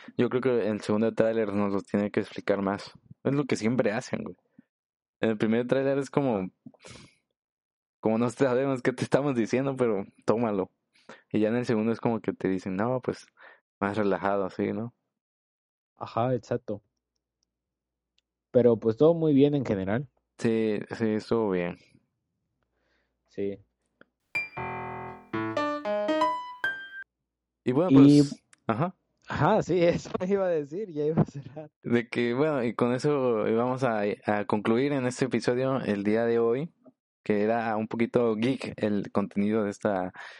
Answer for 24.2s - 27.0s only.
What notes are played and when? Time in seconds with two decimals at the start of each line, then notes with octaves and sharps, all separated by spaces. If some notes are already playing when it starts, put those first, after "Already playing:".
24.35 D7
24.57 E1
25.33 A2
25.57 D4
25.85 G#3
26.08 D#4
26.21 B5
26.64 G6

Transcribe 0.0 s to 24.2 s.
Yo creo que el segundo tráiler nos lo tiene que explicar más. Es lo que siempre hacen, güey. En el primer tráiler es como, como no sabemos qué te estamos diciendo, pero tómalo. Y ya en el segundo es como que te dicen, no, pues más relajado, así, ¿no? Ajá, exacto. Pero pues todo muy bien en general. Sí, sí, estuvo bien. Sí.